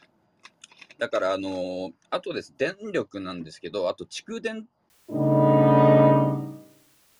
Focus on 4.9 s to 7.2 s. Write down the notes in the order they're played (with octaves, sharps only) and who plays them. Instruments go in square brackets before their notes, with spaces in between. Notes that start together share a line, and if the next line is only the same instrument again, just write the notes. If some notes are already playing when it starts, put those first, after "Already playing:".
[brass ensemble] A2 C#3 G3 B3 D4 D#4